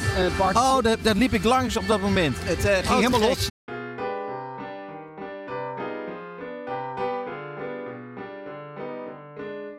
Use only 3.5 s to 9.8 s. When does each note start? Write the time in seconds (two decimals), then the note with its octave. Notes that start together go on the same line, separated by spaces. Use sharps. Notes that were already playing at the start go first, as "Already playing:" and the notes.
3.68 B2 F4 G#4
3.98 G#3 D4 G4 B4
4.28 C3
4.58 G3 D4
4.88 D#3
5.18 G3 D4
5.47 C3 B4 D5
5.77 G3 B3 D#4 F4 G#4
6.08 F3
6.38 B3 D4
6.67 C3 G4 B4
6.97 G3 B3 G4 B4
7.26 D3 F4 G#4
7.57 G3 B3 D4
7.86 B2
8.17 G3 D4
8.46 D3
8.76 G3 B3 D#4
9.06 D3
9.36 G#3 D4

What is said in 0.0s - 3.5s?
eh, Oh, daar, daar liep ik langs op dat moment. het eh, ging Oh, helemaal los.